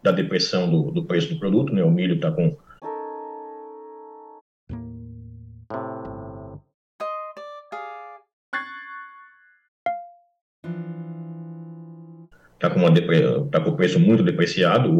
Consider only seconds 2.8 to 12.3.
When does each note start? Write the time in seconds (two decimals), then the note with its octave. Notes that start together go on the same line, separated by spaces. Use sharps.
2.82 C#4 D#4 A4 A#4
4.69 D#2 A2 A#3
5.70 A2 C3
6.05 G1
7.00 D#5 C6
7.37 D5
7.72 G#4 D5 F5
8.53 C#6 F#6 G#6 A6 C7
9.86 F5
10.64 E3 F3 D4